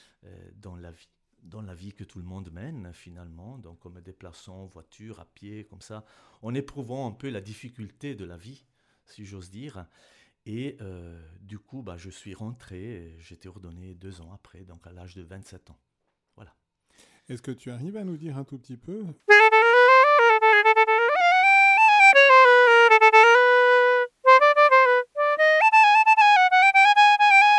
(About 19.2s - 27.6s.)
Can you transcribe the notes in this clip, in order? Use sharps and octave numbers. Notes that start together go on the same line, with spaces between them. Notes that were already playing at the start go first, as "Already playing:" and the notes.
G#4
A4
A4
A#4
B4
C5
D5
A#4
A4
A4
G#4
A4
A4
A4
A#4
D5
F#5
F5
F#5
G5
A5
G#5
G5
C#5
C5
B4
A#4
A4
A4
A4
A#4
B4
C5
D5
D5
C5
B4
D5
D#5
A5
A5
G#5
A5
A5
A5
G#5
F#5
F#5
G5
G5
G#5
G#5
G#5
G5
G#5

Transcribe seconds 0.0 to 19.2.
euh, dans la vie dans la vie que tout le monde mène finalement, donc en me déplaçant en voiture, à pied, comme ça, en éprouvant un peu la difficulté de la vie, si j'ose dire. Et euh, du coup, bah, je suis rentré, j'étais ordonné deux ans après, donc à l'âge de 27 ans. Voilà. Est-ce que tu arrives à nous dire un tout petit peu,